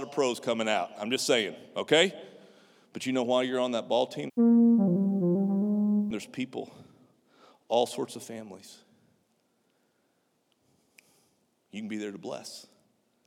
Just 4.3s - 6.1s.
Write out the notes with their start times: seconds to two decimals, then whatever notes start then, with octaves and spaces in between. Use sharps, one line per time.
4.37 A#3
4.78 G3
4.88 F3
4.96 G3
5.21 F3
5.35 G3
5.48 G3
5.62 G#3